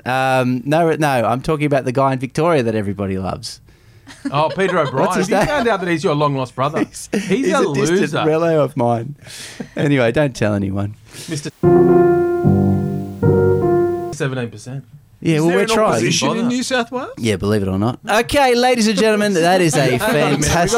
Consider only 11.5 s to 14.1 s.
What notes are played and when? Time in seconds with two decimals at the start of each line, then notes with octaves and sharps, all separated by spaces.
11.63 F2 D3 F#3 F4
11.76 F#4
11.89 F4
12.43 G2 D3 G3
13.22 G2 D3 F#3 A#4
13.62 F4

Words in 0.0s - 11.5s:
Um, no, no, I'm talking about the guy in Victoria that everybody loves. Oh, Peter O'Brien. What's his Have you name? found out that he's your long lost brother? He's, a, distant loser. relo of mine. anyway, don't tell anyone. Mr.